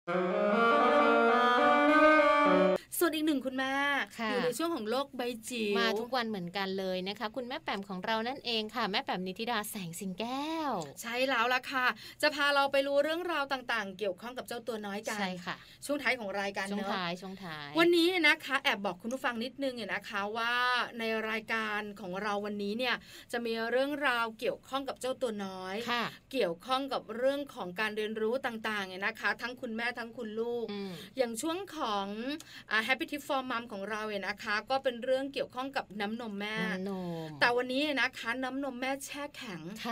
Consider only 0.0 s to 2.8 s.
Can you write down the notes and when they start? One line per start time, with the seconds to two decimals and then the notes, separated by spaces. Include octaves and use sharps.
0.08 F3
0.12 F#3
0.32 G#3
0.52 A#3
0.71 D4
0.80 B3
0.89 D4
1.00 A#3
1.30 B3
1.58 D4
1.88 D#4
2.18 D4
2.46 F#3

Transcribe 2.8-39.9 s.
ส่วนอีกหนึ่งคุณแม่ค่ะอยู่ในช่วงของโลกใบจิ๋วมาทุกวันเหมือนกันเลยนะคะ คุณแม่แปมของเรานั่นเองค่ะ แม่แปมนิติดาแสงสิงแก้ว ใช่แล้วล่ะค่ะจะพาเราไปรู้เรื่องราวต่างๆ เกี่ยวข้องกับเจ้าตัวน้อยกันใช่ค่ะช่วงท้ายของรายการช่วงเนอะท้ายช่วงท้ายวันนี้นะคะแอบบอกคุณผู้ฟังนิดนึงเนี่ยนะคะว่าในรายการของเราวันนี้เนี่ยจะมีเรื่องราวเกี่ยวข้องกับเจ้าตัวน้อยค่ะเกี่ยวข้องกับเรื่องของการเรียนรู้ต่างๆเนี่ยนะคะ ทั้งคุณแม่ทั้งคุณลูกอืมอย่างช่วงของ อ่า Happy Tip for Mom ของเราเนี่ยนะคะ ก็เป็นเรื่องเกี่ยวข้องกับน้ำนมแม่น้ำน มแต่วันนี้นะคะ น้ำนมแม่แช่แข็ง